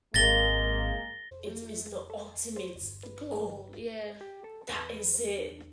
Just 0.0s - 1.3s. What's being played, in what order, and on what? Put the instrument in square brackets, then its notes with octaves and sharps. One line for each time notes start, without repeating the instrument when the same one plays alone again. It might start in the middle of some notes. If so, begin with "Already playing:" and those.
[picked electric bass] G#1 [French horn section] G#3 A#3 [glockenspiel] A6 A#6 G7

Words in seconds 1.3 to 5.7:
it It is the ultimate goal. Cool. Yeah. That is it.